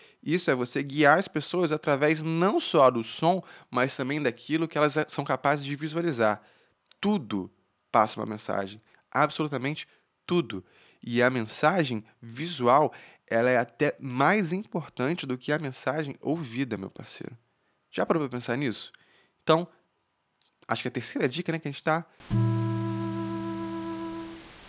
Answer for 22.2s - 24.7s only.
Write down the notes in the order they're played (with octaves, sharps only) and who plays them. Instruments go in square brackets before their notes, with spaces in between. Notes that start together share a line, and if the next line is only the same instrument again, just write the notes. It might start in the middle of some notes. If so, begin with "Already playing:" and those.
[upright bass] A#2 G3 [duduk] E4